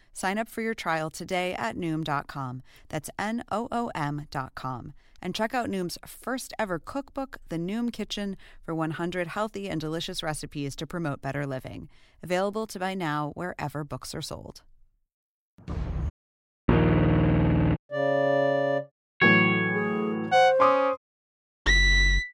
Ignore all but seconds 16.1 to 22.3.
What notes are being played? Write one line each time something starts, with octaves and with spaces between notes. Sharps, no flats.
A#1 D#2
C#3 D5
A2 E3 F#3 C#5
G#4
C5 F#5
C#4 C6 D6 D#6
F#1 B6